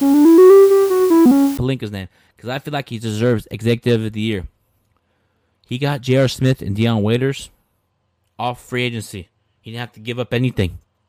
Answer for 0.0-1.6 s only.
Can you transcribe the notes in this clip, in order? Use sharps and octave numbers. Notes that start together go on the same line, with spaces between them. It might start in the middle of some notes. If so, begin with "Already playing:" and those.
C#4
D4
E4
F#4
G4
G4
F#4
E4
B3
C#4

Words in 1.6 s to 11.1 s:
Pelinka's name. Because I feel like he deserves Executive of the Year. He got J.R. Smith and Dion Waiters off free agency. He didn't have to give up anything